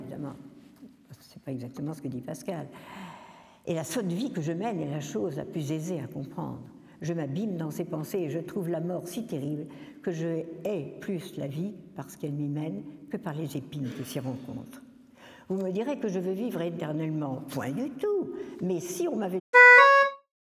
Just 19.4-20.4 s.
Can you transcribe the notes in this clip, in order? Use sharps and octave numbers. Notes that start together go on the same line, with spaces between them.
B4
C#5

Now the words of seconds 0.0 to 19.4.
évidemment. Ce n'est pas exactement ce que dit Pascal. Et la saute vie que je mène est la chose la plus aisée à comprendre. Je m'abîme dans ses pensées et je trouve la mort si terrible que je hais plus la vie parce qu'elle m'y mène que par les épines qui s'y rencontrent. Vous me direz que je veux vivre éternellement. Point du tout. Mais si on m'avait